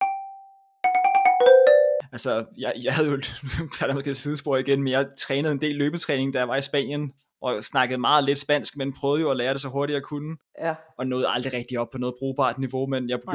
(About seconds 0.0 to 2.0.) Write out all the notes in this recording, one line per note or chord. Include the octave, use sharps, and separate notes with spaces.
G5
F#5
F#5
G5
G5
F#5
B4
C5
D5